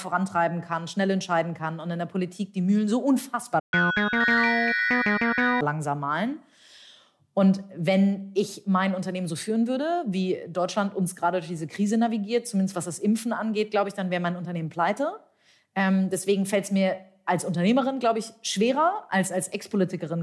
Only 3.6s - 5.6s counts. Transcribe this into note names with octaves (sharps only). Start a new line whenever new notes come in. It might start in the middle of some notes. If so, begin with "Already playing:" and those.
F3 F#6
G#3 G#6
A#3
A#6
A#3
B6
D7
D7
B6
B3
G#3
A#3
B3 G#6